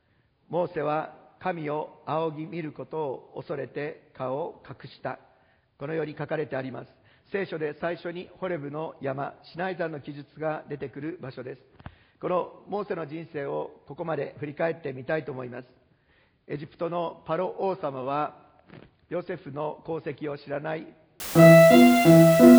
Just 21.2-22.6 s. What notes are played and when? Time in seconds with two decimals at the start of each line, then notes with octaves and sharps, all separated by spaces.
21.35 E3 E5
21.70 B3 F4 F5
22.05 E3 E5
22.39 B3 F4